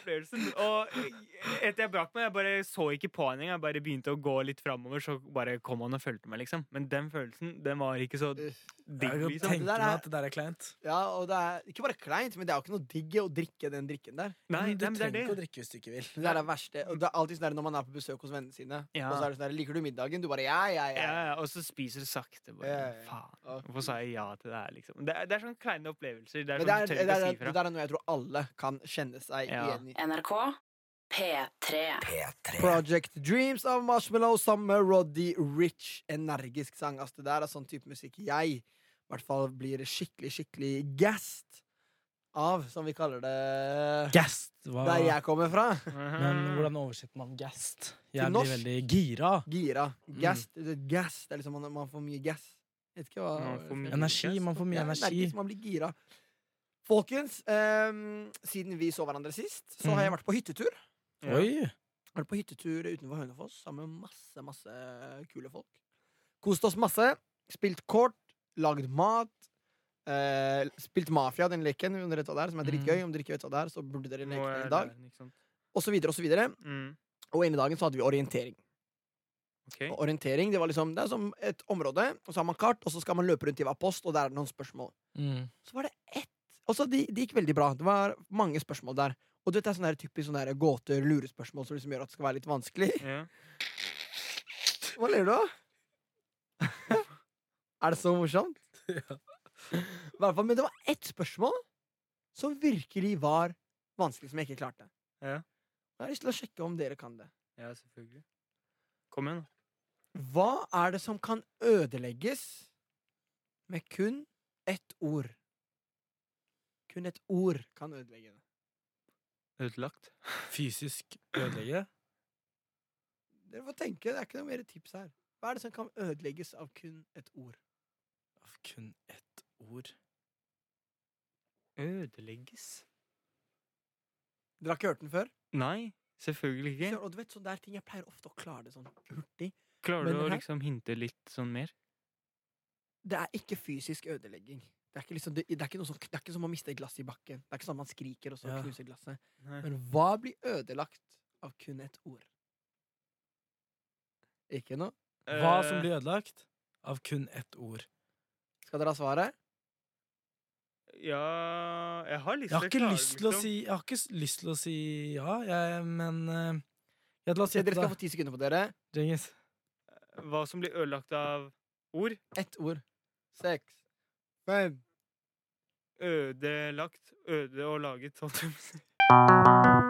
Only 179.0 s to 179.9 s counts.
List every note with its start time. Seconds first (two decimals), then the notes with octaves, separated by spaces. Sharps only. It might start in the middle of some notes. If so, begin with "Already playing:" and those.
Already playing: G5
179.10 B2
179.28 F#3
179.45 B2
179.64 B3